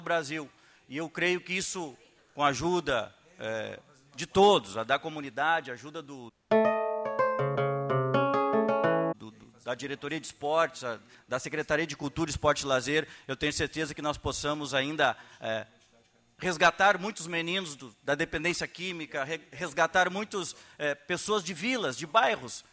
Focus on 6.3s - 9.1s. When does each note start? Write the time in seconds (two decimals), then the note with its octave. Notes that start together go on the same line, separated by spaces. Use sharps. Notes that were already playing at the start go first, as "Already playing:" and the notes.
6.51 A3
6.65 D#5
7.05 C#5
7.19 C5
7.39 C#3
7.57 C#3
7.90 C3
8.14 C#4
8.34 G#4
8.53 A3
8.68 C#4
8.84 E3